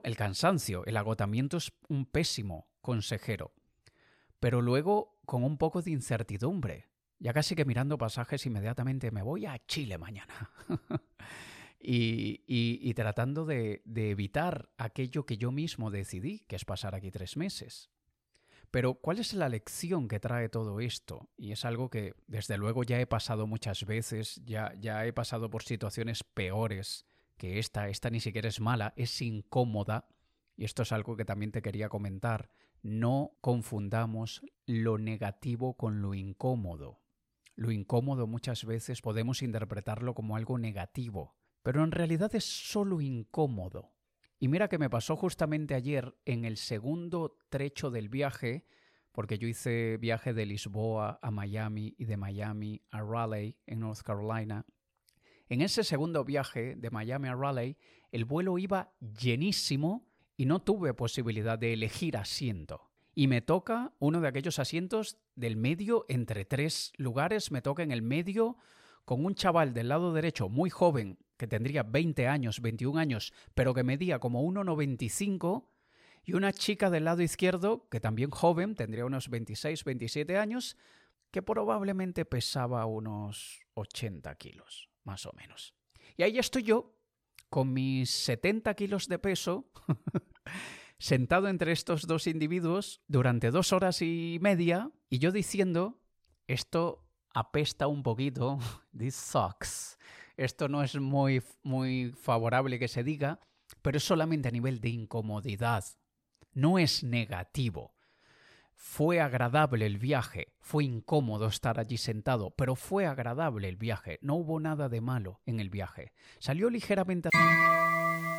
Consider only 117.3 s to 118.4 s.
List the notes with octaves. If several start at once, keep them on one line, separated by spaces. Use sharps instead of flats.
E3 D6 B6 C7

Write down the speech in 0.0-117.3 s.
el cansancio, el agotamiento es un pésimo consejero, pero luego con un poco de incertidumbre. Ya casi que mirando pasajes inmediatamente me voy a Chile mañana. y, tratando de, de evitar aquello que yo mismo decidí, que es pasar aquí tres meses. Pero ¿cuál es la lección que trae todo esto? Y es algo que desde luego ya he pasado muchas veces, ya, ya he pasado por situaciones peores que esta, esta ni siquiera es mala, es incómoda. Y esto es algo que también te quería comentar. No confundamos lo negativo con lo incómodo. Lo incómodo muchas veces podemos interpretarlo como algo negativo, pero en realidad es solo incómodo. Y mira que me pasó justamente ayer en el segundo trecho del viaje, porque yo hice viaje de Lisboa a Miami y de Miami a Raleigh en North Carolina. En ese segundo viaje de Miami a Raleigh, el vuelo iba llenísimo y no tuve posibilidad de elegir asiento. Y me toca uno de aquellos asientos del medio entre tres lugares, me toca en el medio con un chaval del lado derecho muy joven que tendría 20 años, 21 años, pero que medía como 1,95, y una chica del lado izquierdo, que también joven, tendría unos 26, 27 años, que probablemente pesaba unos 80 kilos, más o menos. Y ahí estoy yo, con mis 70 kilos de peso, sentado entre estos dos individuos durante dos horas y media, y yo diciendo, esto apesta un poquito, this sucks. Esto no es muy, muy favorable que se diga, pero es solamente a nivel de incomodidad. No es negativo. Fue agradable el viaje, fue incómodo estar allí sentado, pero fue agradable el viaje, no hubo nada de malo en el viaje. Salió ligeramente